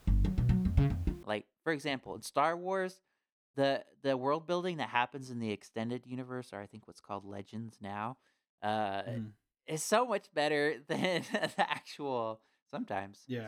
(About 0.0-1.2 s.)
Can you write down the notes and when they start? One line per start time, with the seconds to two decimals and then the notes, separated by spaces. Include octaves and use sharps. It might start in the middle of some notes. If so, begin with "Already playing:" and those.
0.07 G1
0.25 F#3
0.38 B2
0.49 F#3
0.65 F2
0.77 C#3
0.90 F2
1.07 F4